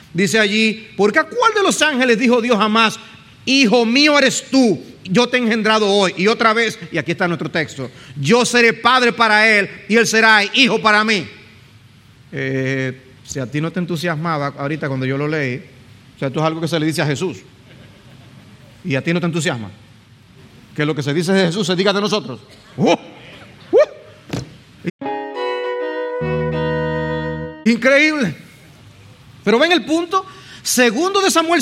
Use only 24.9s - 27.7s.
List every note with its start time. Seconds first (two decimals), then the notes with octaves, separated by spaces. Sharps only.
25.01 C#4 D#4 G#4
25.34 F#4 B4 B5
25.80 D#4
26.21 D#2 F#4
26.52 D#4 B4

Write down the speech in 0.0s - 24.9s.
Dice allí, porque a cuál de los ángeles dijo Dios jamás, Hijo mío eres tú, yo te he engendrado hoy. Y otra vez, y aquí está nuestro texto, yo seré padre para él y él será hijo para mí. Eh, si a ti no te entusiasmaba ahorita cuando yo lo leí, o sea, esto es algo que se le dice a Jesús. Y a ti no te entusiasma. Que lo que se dice de Jesús se diga de nosotros. ¡Uh! ¡Uh!